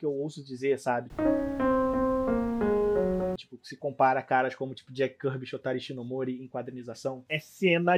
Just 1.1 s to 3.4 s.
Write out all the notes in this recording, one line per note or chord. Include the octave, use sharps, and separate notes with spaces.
D#4
C#4
C4
C4
A#3
G#3
F#3
F#3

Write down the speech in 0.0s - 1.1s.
eu ouço dizer, sabe?